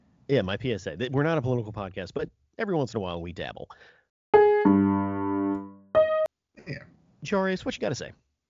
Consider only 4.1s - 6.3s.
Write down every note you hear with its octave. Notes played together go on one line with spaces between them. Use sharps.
G#4
G2
D#5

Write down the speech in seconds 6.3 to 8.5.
Yeah. Jarius, what you got to say?